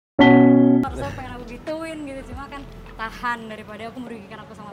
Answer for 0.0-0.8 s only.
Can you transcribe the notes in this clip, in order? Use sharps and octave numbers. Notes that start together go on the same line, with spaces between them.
B2 C#4 F#4 A5 B6 G7